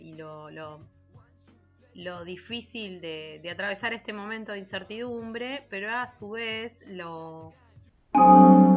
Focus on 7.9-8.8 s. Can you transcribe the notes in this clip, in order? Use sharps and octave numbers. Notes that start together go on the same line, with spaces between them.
F#3 G3 A3 C4 D4 C5 G#5 D#6